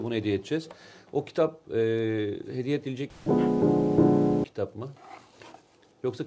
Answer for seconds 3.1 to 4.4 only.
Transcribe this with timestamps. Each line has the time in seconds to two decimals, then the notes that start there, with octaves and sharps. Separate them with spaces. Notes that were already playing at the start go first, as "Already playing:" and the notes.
3.26 D3 F3 G#3 B3
3.62 D3 F3 G#3 B3
3.98 D3 F3 G#3 B3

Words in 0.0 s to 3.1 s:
bunu hediye edeceğiz. O kitap e, hediye edilecek